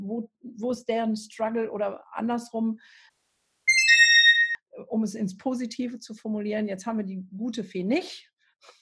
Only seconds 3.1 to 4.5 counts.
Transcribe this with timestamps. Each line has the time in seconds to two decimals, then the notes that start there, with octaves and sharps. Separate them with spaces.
3.68 C7
3.78 E7
3.88 A#6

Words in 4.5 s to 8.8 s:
um es ins Positive zu formulieren? Jetzt haben wir die gute Fee nicht.